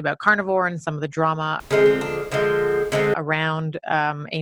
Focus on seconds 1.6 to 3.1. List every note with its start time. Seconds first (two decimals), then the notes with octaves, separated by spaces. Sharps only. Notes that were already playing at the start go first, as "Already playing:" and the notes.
1.71 D3 F3 G#3 C4 G#4
1.86 C4
2.01 D4
2.31 D3 F3 G#3 C4
2.92 D3 G#3 C4